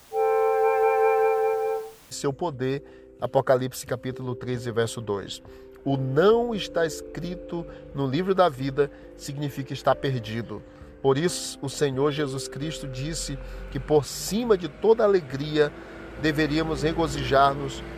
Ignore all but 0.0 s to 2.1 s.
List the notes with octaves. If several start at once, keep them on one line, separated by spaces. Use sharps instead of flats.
A4 C5 G5